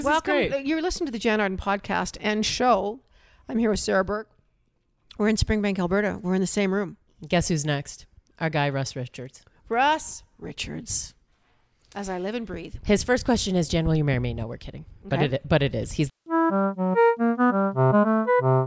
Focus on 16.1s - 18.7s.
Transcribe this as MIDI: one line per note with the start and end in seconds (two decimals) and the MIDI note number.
16.29 16.48 64
16.51 16.68 55
16.76 16.92 54
16.95 17.10 70
17.20 17.32 58
17.38 17.50 59
17.52 17.68 55
17.75 17.91 48
17.93 18.04 56
18.05 18.22 57
18.27 18.37 71
18.42 18.61 48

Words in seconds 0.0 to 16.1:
is welcome. great. Uh, you're listening to the Jann Arden podcast and show. I'm here with Sarah Burke. We're in Springbank, Alberta. We're in the same room. Guess who's next? Our guy Russ Richards. Russ Richards. As I live and breathe. His first question is, "Jen, will you marry me?" No, we're kidding, but Okay. it but it is. He's